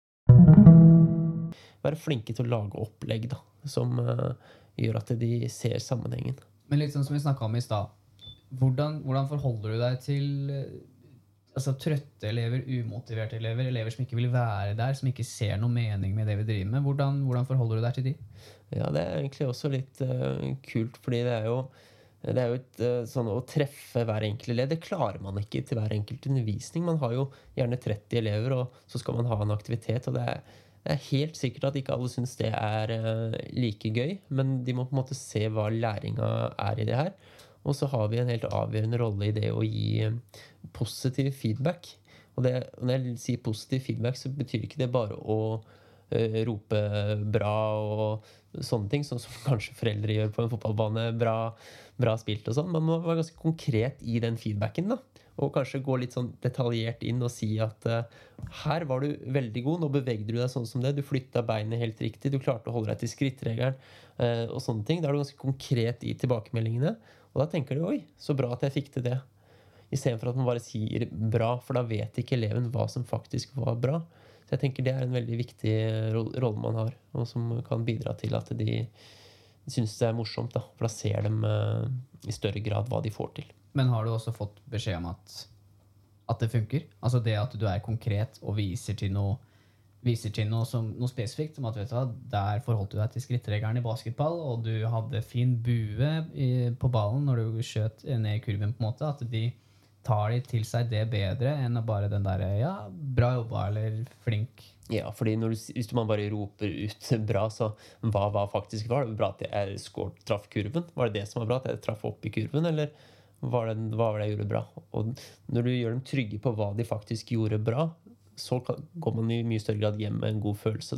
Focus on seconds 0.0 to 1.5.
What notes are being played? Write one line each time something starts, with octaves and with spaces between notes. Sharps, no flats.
B2
F3
D#3
G#3
E3